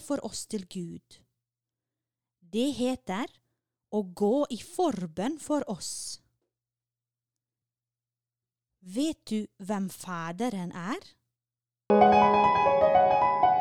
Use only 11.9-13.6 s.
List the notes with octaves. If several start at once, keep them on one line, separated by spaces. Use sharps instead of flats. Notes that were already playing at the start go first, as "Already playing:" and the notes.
Already playing: G#3 B4 C#5 G#5
F#5
G#5
B5
G#5
B5
G#5
C#5
D#5
F#5
G#5
B5
F#5